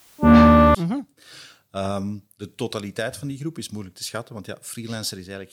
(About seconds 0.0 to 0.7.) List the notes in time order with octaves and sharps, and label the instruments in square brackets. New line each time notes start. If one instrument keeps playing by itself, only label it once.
[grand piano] D#2 [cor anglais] D4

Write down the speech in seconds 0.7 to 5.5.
Mhm. Ehm, de totaliteit van die groep is moeilijk te schatten, want ja, freelancer is eigenlijk